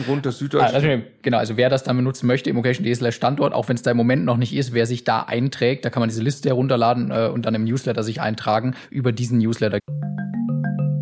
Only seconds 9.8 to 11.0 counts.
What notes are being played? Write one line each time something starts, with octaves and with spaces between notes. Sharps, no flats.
D3
G3
G3
A#3
D3
G3
D3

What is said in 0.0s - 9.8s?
und runter Ah, Süddeutschland. also, genau, also wer das dann benutzen möchte, immocation.de slash Standort, auch wenn es da im Moment noch nicht ist, wer sich da einträgt, da kann man diese Liste herunterladen äh, und dann im Newsletter sich eintragen. Über diesen Newsletter